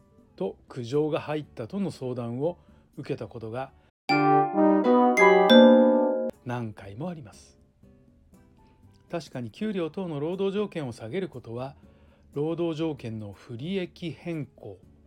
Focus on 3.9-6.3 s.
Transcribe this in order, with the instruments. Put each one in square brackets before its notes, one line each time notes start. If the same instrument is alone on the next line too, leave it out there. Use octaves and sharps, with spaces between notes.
[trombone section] D3 G4 [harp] D4 F4 [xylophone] G5
[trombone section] G3 D#4
[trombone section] B3 [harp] D#4 F#4 B4
[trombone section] F#3 G4 [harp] D#5 G#5 B5 [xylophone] C7
[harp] A#3 [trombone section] B3 D4 [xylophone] C5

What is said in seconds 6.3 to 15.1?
何回もあります。確かに給料等の労働条件を下げることは労働条件の不利益変更